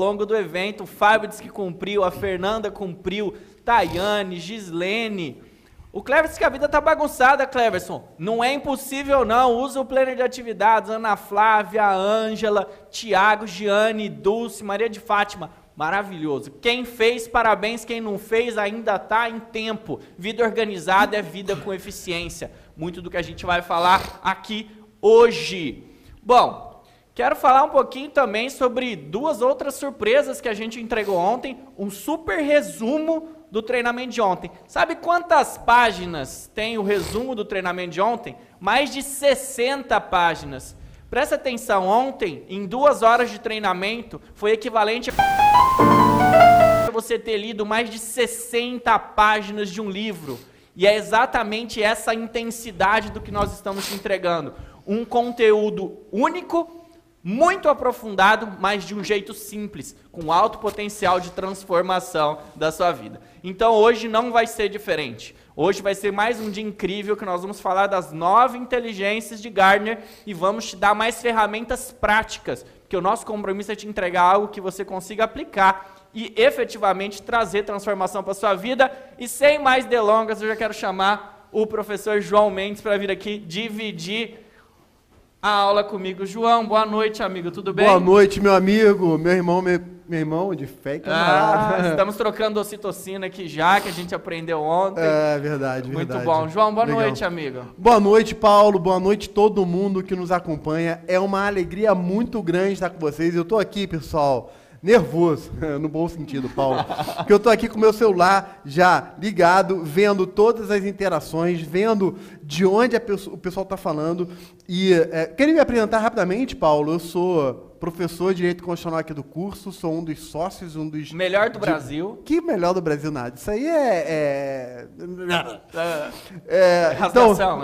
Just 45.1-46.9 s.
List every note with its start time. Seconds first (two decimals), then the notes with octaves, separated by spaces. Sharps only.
45.19 G5
45.39 G#5
45.54 B5
45.59 C6
45.79 A#2 F3 A3 D4 C6
45.91 C6
45.99 B5
46.20 F#5
46.33 E5
46.40 F5
46.60 E5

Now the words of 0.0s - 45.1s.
longo do evento. O Fábio disse que cumpriu, a Fernanda cumpriu, Tayane, Gislene. O Cleverson disse que a vida tá bagunçada, Cleverson. Não é impossível, não. Usa o planner de atividades. Ana Flávia, Ângela, Tiago, Giane, Dulce, Maria de Fátima. Maravilhoso. Quem fez, parabéns. Quem não fez, ainda está em tempo. Vida organizada é vida com eficiência. Muito do que a gente vai falar aqui hoje. Bom, quero falar um pouquinho também sobre duas outras surpresas que a gente entregou ontem, um super resumo do treinamento de ontem. Sabe quantas páginas tem o resumo do treinamento de ontem? Mais de 60 páginas. Presta atenção, ontem, em duas horas de treinamento, foi equivalente